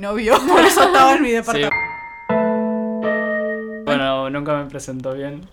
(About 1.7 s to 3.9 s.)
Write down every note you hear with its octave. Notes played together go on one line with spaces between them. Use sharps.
A#5 C7
A3 B4 E5 A5
A4 D#5 D6 D#6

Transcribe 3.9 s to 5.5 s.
bueno, nunca me presentó bien.